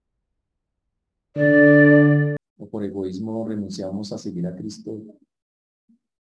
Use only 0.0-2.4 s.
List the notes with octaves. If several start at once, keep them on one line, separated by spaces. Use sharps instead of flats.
D3 D5